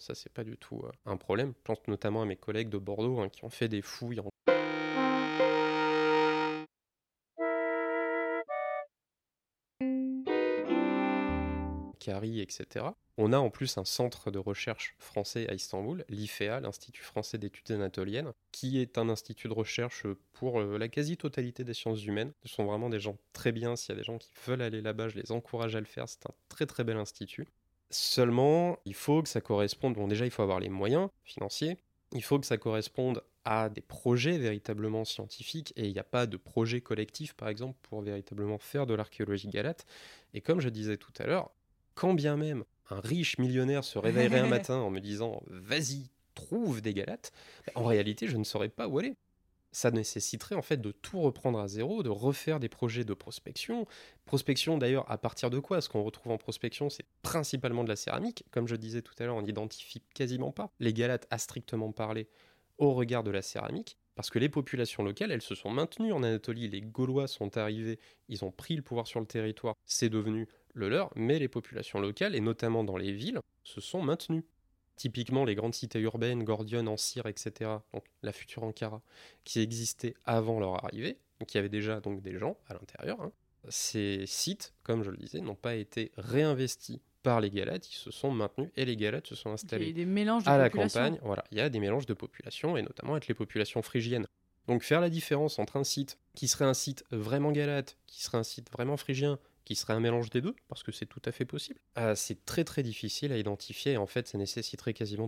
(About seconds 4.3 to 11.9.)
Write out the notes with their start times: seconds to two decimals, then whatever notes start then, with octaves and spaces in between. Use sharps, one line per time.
4.48 D#3 F4 B4 C5
4.95 C4
5.39 A#4 C5
7.37 E4 A#4 E5
8.48 D5 D#5 F#5 D6
9.81 C4
10.27 D#4 F#4 G#4 A#4 B4
10.66 G3 C4 D4 E4 F4 E5
11.29 D#2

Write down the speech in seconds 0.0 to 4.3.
Ça c'est pas du tout un problème. Je pense notamment à mes collègues de Bordeaux hein, qui ont fait des fouilles en